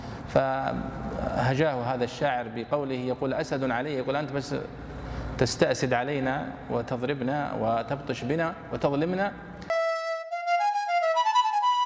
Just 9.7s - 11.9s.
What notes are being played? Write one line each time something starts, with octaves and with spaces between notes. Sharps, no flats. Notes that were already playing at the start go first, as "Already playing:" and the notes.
Already playing: E5
F5
F5
G#5
G#5
F5
E5
B5
A5
B5
A5
G#5
B5